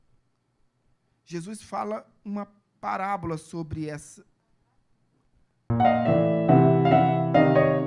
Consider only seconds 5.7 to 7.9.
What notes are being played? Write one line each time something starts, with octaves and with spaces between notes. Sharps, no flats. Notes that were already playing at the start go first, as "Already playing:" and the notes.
Already playing: A#2
F#5
D#5 F5
A2 E3 D5 E5
C3 E3 E5 F#5
F5
C3 E3 E5 F#5
C3 D#3 D#5 F5
C#5 D#5